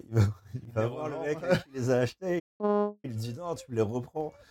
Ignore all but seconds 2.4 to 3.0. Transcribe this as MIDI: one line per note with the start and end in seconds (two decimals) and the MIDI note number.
2.61 2.86 56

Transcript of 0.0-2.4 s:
Il va, il va les voir le mec qui les a achetés.